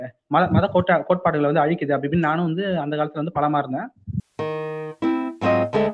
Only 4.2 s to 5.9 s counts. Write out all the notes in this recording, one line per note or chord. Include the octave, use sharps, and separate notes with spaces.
D#3
C4 E4
G#2 F#3 C4 F4 D#5
D2 D3 G#3 A4 E5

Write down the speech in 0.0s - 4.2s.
மத மத கோட்டா கோட்பாடுகளை வந்து அழிக்குது. அப்படி இப்படின்னு நானும் வந்து அந்த காலத்துல வந்து பலமா இருந்தேன்.